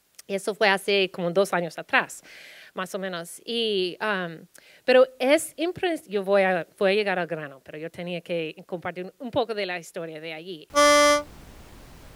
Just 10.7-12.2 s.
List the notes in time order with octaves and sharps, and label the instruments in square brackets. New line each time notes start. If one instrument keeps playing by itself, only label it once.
[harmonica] D4